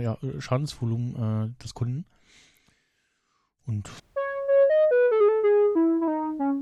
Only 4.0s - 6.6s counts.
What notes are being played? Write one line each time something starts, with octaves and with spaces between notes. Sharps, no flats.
C#5
C#5
D#5
B4
A4
G#4
A4
G#4
E4
E4
D#4
C#4